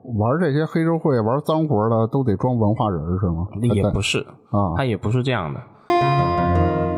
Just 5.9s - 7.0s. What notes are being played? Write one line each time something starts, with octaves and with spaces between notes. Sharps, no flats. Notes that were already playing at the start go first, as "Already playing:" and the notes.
Already playing: F4
C#3
F2
F2
D#3